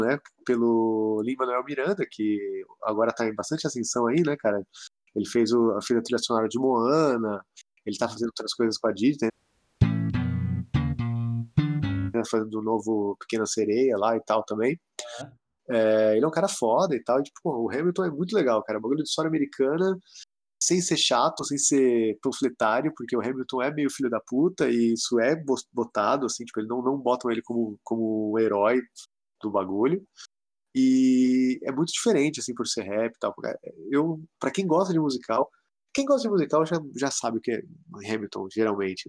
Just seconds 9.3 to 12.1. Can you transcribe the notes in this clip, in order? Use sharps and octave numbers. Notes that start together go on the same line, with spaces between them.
A2 E3 A3 C#4
F#2 B2 F3 B3
D#2 C#3 A#3
A#2
D3 E3 D4
D2 G2 C#4